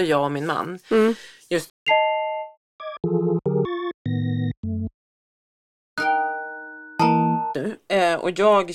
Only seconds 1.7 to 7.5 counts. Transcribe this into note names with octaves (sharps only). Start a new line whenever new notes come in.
D#5 A5 C7 F7
D#5 D6 G#6
E3 F3 F4 G#4 A4
D3 F#3 G4 G#4 A#4
F4 C#6 A6
A2 D#3 B3 A#6
F#2 A3
D#4 A#4 G5 F#6
E3 A#3 A#4 D#5 A5 A#5